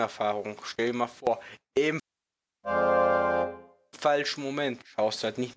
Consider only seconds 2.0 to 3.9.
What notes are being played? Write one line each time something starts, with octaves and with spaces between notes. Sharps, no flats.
F2 G#3 C5 D5 F5